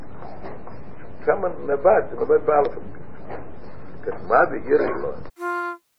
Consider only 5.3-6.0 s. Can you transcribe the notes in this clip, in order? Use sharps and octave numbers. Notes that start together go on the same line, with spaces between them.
F4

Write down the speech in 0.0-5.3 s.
שם נבד, זה נבד באלף. מה זה ירא לו?